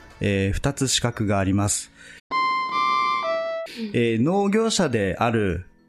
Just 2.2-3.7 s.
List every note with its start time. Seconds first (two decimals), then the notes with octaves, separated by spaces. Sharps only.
2.32 C6
2.72 C6 D6
3.26 E5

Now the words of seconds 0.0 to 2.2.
え2つ資格があります。